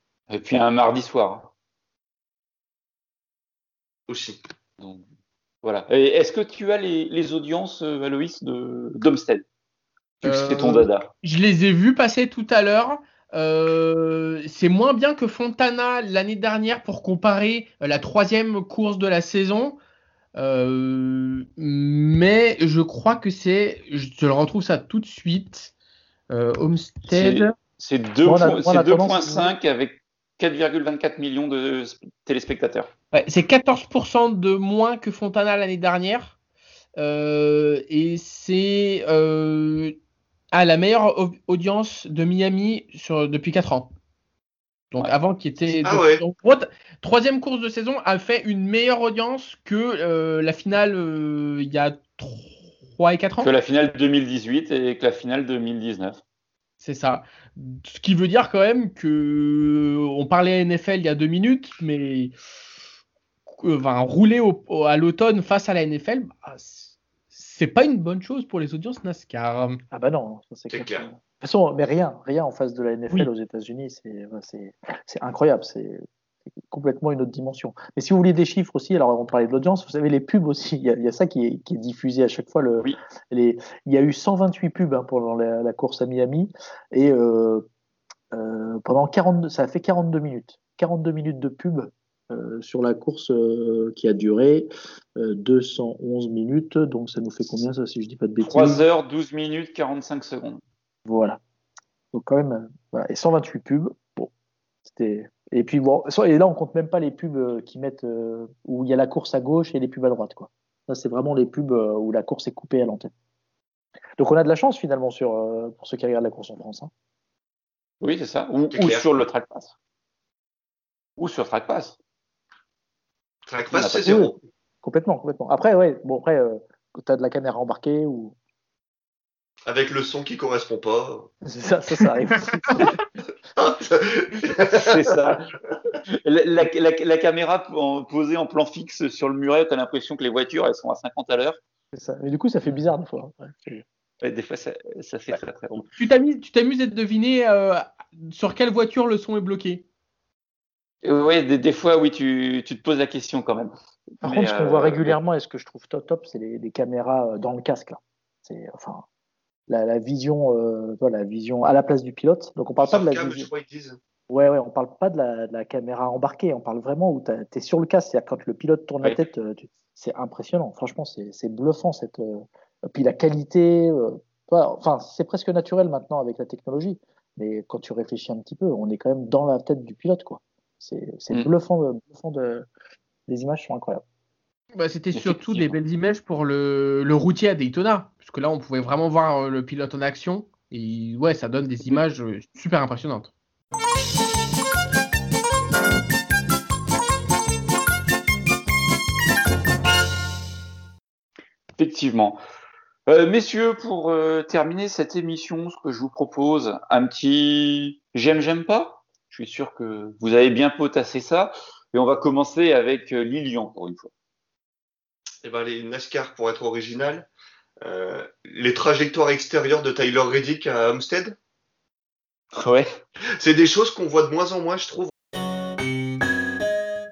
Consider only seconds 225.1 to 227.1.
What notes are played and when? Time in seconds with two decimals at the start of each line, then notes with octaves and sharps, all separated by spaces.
225.33 C#2 F#3 F#5
225.78 C3 G4 C#7
226.21 F#2 B3 C4 G#6
226.60 G#3 D#5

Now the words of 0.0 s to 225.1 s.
Et puis un mardi soir. Aussi. Donc, voilà. Est-ce que tu as les, les audiences, euh, Aloïs, de d'Homestead C'est ton Euh, dada. Je les ai vus passer tout à l'heure. Euh, c'est moins bien que Fontana l'année dernière pour comparer la troisième course de la saison. Euh, mais je crois que c'est, je te le retrouve ça tout de suite. Euh, Homestead. C'est 2.5 avec 4,24 millions de téléspectateurs. Ouais, c'est 14% de moins que Fontana l'année dernière. Euh, et c'est euh, à la meilleure audience de Miami sur, depuis 4 ans. Donc ouais. avant qui était ah ouais. donc, troisième course de saison a fait une meilleure audience que euh, la finale il y a 3 et 4 ans. Que la finale 2018 et que la finale 2019. C'est ça. Ce qui veut dire quand même que on parlait à NFL il y a deux minutes, mais enfin, rouler au, au, à l'automne face à la NFL, bah, c'est pas une bonne chose pour les audiences NASCAR. Ah bah non, c'est clair. clair. De toute façon, mais rien, rien en face de la NFL oui. aux États-Unis, c'est incroyable, c'est complètement une autre dimension. Mais si vous voulez des chiffres aussi, alors on parlait de l'audience, vous savez les pubs aussi, il y a, il y a ça qui est, qui est, diffusé à chaque fois. Le, oui. les, il y a eu 128 pubs hein, pendant la, la, course à Miami et euh, euh, pendant 42, ça a fait 42 minutes, 42 minutes de pub euh, sur la course euh, qui a duré euh, 211 minutes. Donc ça nous fait combien ça si je dis pas de bêtises? 3 heures 12 minutes 45 secondes. Voilà. Donc quand même voilà. et 128 pubs. Bon, c'était et puis bon et là on compte même pas les pubs qui mettent euh, où il y a la course à gauche et les pubs à droite quoi. Ça c'est vraiment les pubs euh, où la course est coupée à l'antenne. Donc on a de la chance finalement sur euh, pour ceux qui regardent la course en France. Hein. Oui c'est ça. Ou, ou sur le track pass. Ou sur track c'est zéro. Oui, complètement, complètement. Après, ouais, bon, après, euh, tu as de la caméra embarquée ou. Avec le son qui correspond pas. Ça, ça, ça arrive. c'est ça. La, la, la, la, caméra posée en plan fixe sur le muret, tu as l'impression que les voitures, elles sont à 50 à l'heure. C'est ça. Mais du coup, ça fait bizarre des fois. Ouais, ouais, des fois, ça, ça fait ouais. très très bon. Tu t'amuses à deviner euh, sur quelle voiture le son est bloqué? Oui, des, des, fois, oui, tu, tu, te poses la question quand même. Par Mais contre, ce qu'on euh, voit régulièrement et ce que je trouve top, top c'est les, les, caméras dans le casque. Là. C'est enfin la, la vision, euh, la vision à la place du pilote. Donc on parle pas de la vision. Ouais, ouais, on parle pas de la, caméra embarquée, on parle vraiment où tu es sur le casque, c'est-à-dire quand le pilote tourne la tête, c'est impressionnant. Franchement, c'est bluffant cette. Puis la qualité, enfin, c'est presque naturel maintenant avec la technologie. Mais quand tu réfléchis un petit peu, on est quand même dans la tête du pilote, quoi. C'est mm. bluffant, bluffant de... les images sont incroyables. Bah, c'était surtout des belles images pour le, le, routier à Daytona, puisque là on pouvait vraiment voir euh, le pilote en action. Et ouais, ça donne des images euh, super impressionnantes. Effectivement. Euh, messieurs, pour euh, terminer cette émission, ce que je vous propose, un petit j'aime, j'aime pas. Je suis sûr que vous avez bien potassé ça. Et on va commencer avec euh, Lilian pour une fois. Eh ben, les NASCAR, pour être original, les trajectoires extérieures de Tyler Reddick à Homestead. Ouais. C'est des choses qu'on voit de moins en moins, je trouve.